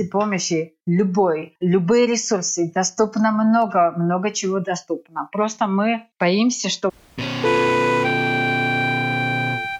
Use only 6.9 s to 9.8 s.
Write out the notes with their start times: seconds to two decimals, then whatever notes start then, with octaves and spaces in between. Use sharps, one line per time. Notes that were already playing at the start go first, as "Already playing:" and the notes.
7.19 B2 C#4
7.44 F4 A4 B4
8.04 G5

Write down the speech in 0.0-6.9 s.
помощи любой. Любые ресурсы. Доступно много, много чего доступно. Просто мы боимся, что